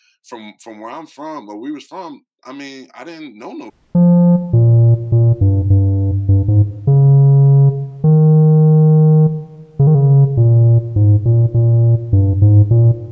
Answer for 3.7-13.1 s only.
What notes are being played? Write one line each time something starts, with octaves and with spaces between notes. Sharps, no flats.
F3
A#2
A#2
G2
G2
G2
G#2
C#3
D#3
C#3
D#3
C#3
A#2
G#2
A#2
A#2
G2
G#2
A#2